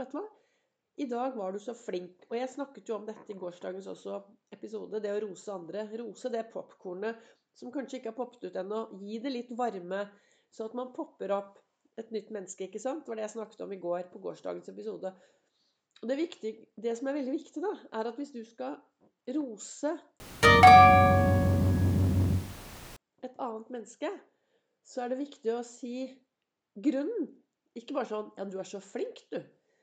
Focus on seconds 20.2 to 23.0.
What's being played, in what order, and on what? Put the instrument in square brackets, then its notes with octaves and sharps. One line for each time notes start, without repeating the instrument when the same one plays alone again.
[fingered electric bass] G1 C#2 F#2 [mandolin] A#4 D5 D#5
[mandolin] C#5 D6 [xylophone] F#5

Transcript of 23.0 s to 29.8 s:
et annet menneske, så er det viktig å si grunnen. Ikke bare sånn 'Ja, du er så flink, du'.